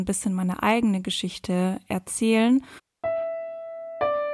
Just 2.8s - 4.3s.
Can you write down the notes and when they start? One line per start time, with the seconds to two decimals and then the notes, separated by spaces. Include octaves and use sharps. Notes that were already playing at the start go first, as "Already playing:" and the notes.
3.04 E5
4.01 D5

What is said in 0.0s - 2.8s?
ein bisschen meine eigene Geschichte erzählen.